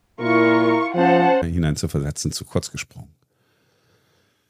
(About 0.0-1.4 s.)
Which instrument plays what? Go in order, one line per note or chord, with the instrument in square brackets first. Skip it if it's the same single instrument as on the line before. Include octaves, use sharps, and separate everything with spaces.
[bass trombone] A#2 [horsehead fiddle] E4 A#4 [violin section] F4 C#6
[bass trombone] F3 [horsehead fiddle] C#4 A5 [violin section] C5 F#5